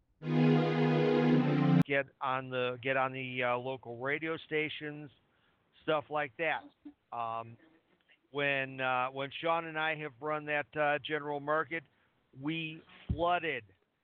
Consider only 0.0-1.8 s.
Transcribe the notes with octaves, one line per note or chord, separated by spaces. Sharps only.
D#3 B3 F4 G#4
D3 F3 C4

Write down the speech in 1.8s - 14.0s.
Get on the get on the uh, local radio stations, stuff like that. Um, when uh, when Sean and I have run that uh, general market, we flooded